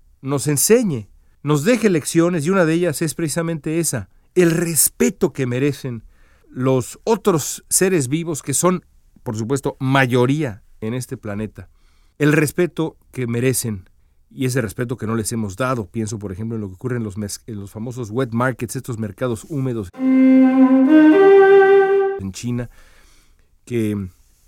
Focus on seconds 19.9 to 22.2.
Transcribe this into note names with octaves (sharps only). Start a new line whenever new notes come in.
C4
D#4
G4